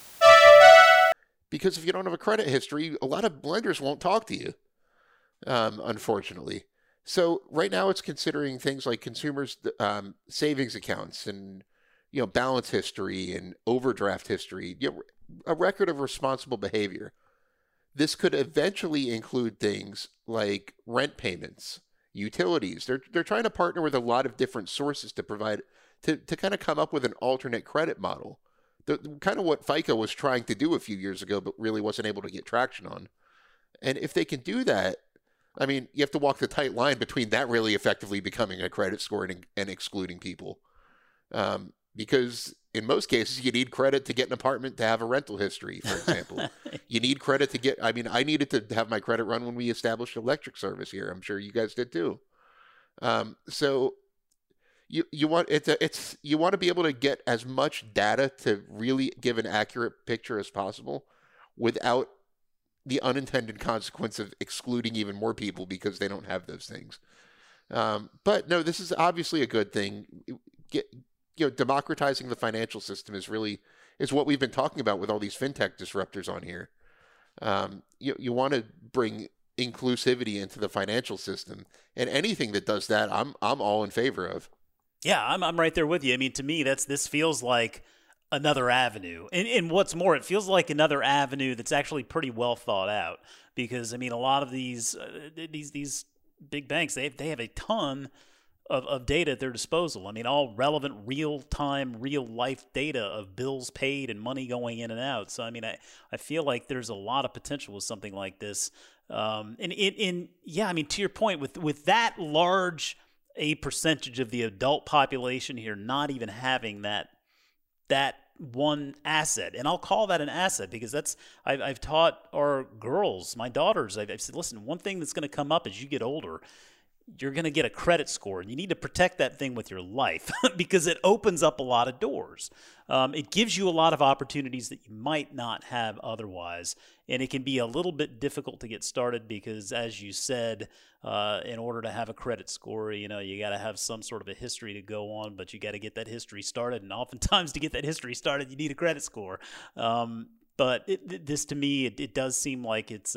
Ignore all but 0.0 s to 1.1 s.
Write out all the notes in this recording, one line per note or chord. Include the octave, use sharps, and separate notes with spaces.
D5 E5
E5 F#5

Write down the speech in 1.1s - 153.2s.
because if you don't have a credit history, a lot of lenders won't talk to you, um, unfortunately. So right now, it's considering things like consumers' um, savings accounts and you know balance history and overdraft history, you know, a record of responsible behavior. This could eventually include things like rent payments utilities. They're they're trying to partner with a lot of different sources to provide to to kind of come up with an alternate credit model. The, kind of what FICO was trying to do a few years ago, but really wasn't able to get traction on. And if they can do that, I mean, you have to walk the tight line between that really effectively becoming a credit score and, and excluding people. Um, because in most cases, you need credit to get an apartment to have a rental history, for example. you need credit to get, I mean, I needed to have my credit run when we established electric service here. I'm sure you guys did too. Um, so you, you want it's a, it's you want to be able to get as much data to really give an accurate picture as possible without the unintended consequence of excluding even more people because they don't have those things. Um, but no, this is obviously a good thing. Get you know, democratizing the financial system is really is what we've been talking about with all these fintech disruptors on here. Um, you you want to bring inclusivity into the financial system, and anything that does that, I'm I'm all in favor of. Yeah, I'm I'm right there with you. I mean, to me, that's this feels like another avenue. And, and what's more, it feels like another avenue that's actually pretty well thought out. Because I mean, a lot of these uh, these these big banks they they have a ton of, of data at their disposal. I mean, all relevant, real time, real life data of bills paid and money going in and out. So, I mean, I, I feel like there's a lot of potential with something like this. Um, and in, in yeah, I mean, to your point, with with that large a percentage of the adult population here not even having that that one asset and i'll call that an asset because that's i've, I've taught our girls my daughters I've, I've said listen one thing that's going to come up as you get older you're going to get a credit score and you need to protect that thing with your life because it opens up a lot of doors. Um, it gives you a lot of opportunities that you might not have otherwise. And it can be a little bit difficult to get started because, as you said, uh, in order to have a credit score, you know, you got to have some sort of a history to go on, but you got to get that history started. And oftentimes, to get that history started, you need a credit score. Um, but it, this to me, it, it, does seem like it's.